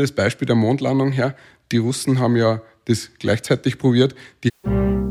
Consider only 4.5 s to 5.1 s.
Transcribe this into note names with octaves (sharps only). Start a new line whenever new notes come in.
C2 A#2 G3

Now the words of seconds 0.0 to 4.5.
das Beispiel der Mondlandung her. Die Russen haben ja das gleichzeitig probiert. Die